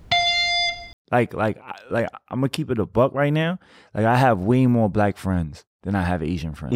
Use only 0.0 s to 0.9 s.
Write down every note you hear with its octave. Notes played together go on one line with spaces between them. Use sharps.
F5